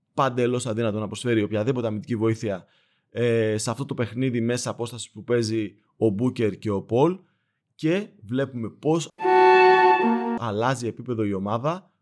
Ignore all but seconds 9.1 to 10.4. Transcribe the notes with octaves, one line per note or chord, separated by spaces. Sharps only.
F#4 A5
A#3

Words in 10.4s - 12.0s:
αλλάζει επίπεδο η ομάδα